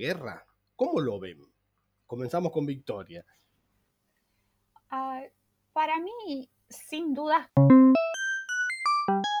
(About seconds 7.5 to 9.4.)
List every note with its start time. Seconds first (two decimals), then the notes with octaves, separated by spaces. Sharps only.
7.57 C#3
7.70 C4
7.95 E5
8.14 G6
8.49 F#6
8.70 C7
8.86 D6
9.08 G3
9.24 G#5